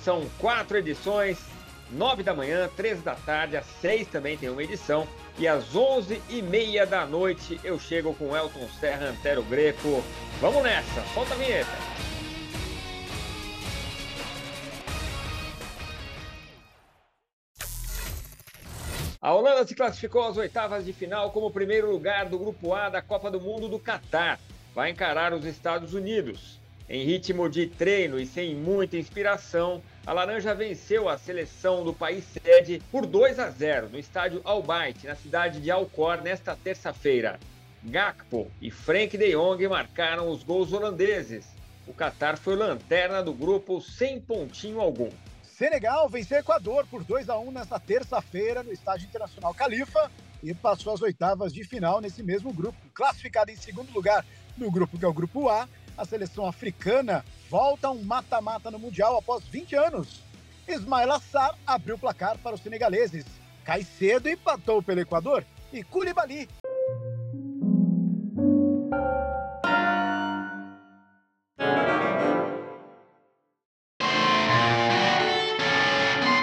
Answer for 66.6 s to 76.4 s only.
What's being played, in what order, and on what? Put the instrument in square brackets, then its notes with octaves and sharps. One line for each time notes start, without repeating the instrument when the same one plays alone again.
[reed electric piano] C5
A#2
C#4
F3 G3 G#3 B3
G2 A3 B3 D4 C#5
C#2 C5 C#5 G5 A5 F6
[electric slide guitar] G2 A#5 [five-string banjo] F4 [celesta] F6 [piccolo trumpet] F#6
[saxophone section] F2 B2 D3 G#3 C#4
F#2 B2 E3 A#3 E4
D#3 A#3 C#4 G4
F#2 A2 C3 E3 G3
A2 D3 F3 G3 B3
[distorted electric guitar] A3 C5
A#2
G3 F#4
A4
C#4 A4
B3 C6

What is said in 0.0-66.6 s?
são quatro edições, nove da manhã, três da tarde, às seis também tem uma edição. E às onze e meia da noite eu chego com Elton Serra, Antero Greco. Vamos nessa, solta a vinheta. A Holanda se classificou às oitavas de final como primeiro lugar do Grupo A da Copa do Mundo do Catar. Vai encarar os Estados Unidos. Em ritmo de treino e sem muita inspiração, a Laranja venceu a seleção do país sede por 2 a 0 no estádio Al Bayt, na cidade de Alcor, nesta terça-feira. Gakpo e Frank de Jong marcaram os gols holandeses. O Catar foi lanterna do grupo sem pontinho algum. Senegal venceu Equador por 2 a 1 nesta terça-feira no Estádio Internacional Califa e passou às oitavas de final nesse mesmo grupo. Classificada em segundo lugar no grupo que é o Grupo A, a seleção africana volta a um mata-mata no Mundial após 20 anos. Ismail Assar abriu o placar para os senegaleses. Caicedo empatou pelo Equador e Koulibaly